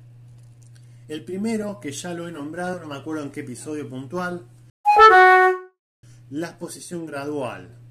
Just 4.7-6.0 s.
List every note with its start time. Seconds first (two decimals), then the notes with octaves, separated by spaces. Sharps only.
4.86 G#5
4.98 A4
5.09 F#4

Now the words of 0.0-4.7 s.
El primero, que ya lo he nombrado, no me acuerdo en qué episodio puntual,